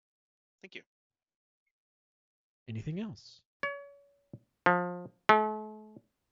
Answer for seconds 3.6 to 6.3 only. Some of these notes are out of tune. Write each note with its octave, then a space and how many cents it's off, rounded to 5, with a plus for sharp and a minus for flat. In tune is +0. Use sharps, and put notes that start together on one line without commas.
C#5 +35
F3 +25
A3 -40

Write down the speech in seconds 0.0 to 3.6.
Thank you. Anything else?